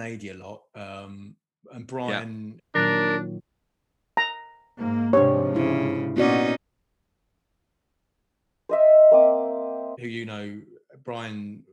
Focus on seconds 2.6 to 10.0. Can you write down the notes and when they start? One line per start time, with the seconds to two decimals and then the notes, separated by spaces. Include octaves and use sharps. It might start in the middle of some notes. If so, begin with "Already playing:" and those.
2.75 A#2 D#3 F#3 D4 A#4
4.17 A#5
4.79 G#2 A#3
5.13 G#2 C3 F3 D4 G4 C#5
5.56 C#3 E4
6.17 A#2 B3 C#4 D#4 F#4 D5
8.69 C5 D#5 E5
9.11 A#3 C4 D6 D#6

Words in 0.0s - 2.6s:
Adi a lot, um, and Brian,